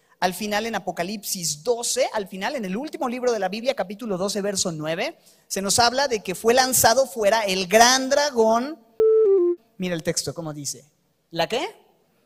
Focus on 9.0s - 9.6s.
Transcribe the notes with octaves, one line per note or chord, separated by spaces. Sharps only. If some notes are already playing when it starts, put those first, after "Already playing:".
Already playing: A4
G4
F4